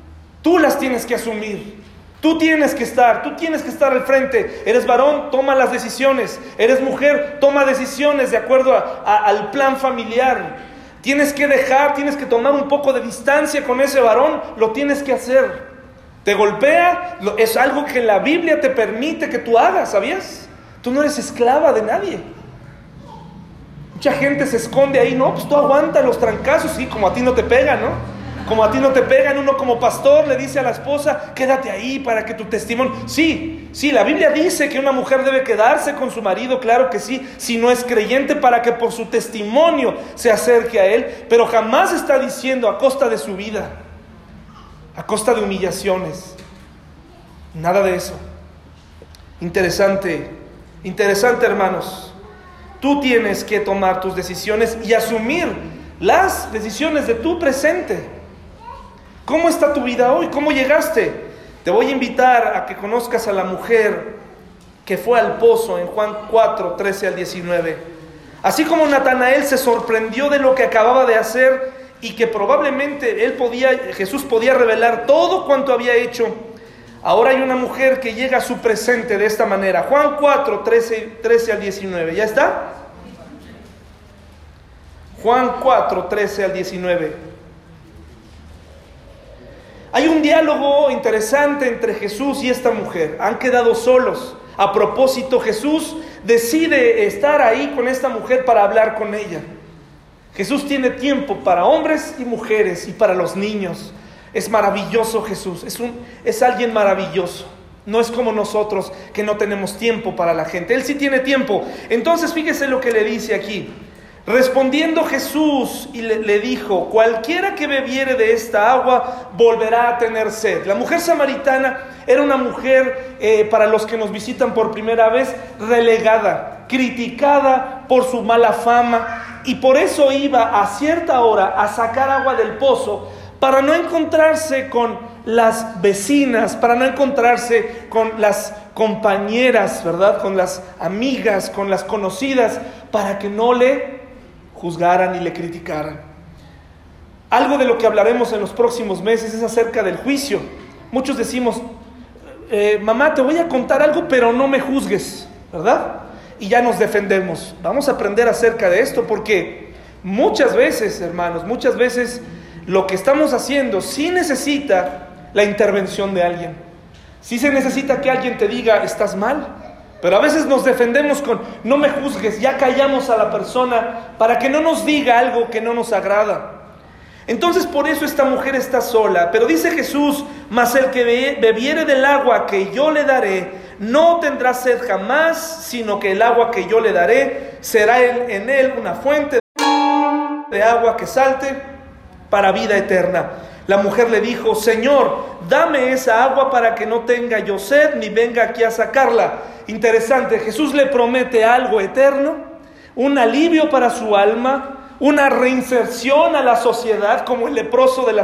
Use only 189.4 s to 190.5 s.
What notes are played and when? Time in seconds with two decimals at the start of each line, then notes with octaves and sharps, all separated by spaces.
189.59 D4 A#4 C#5 G#5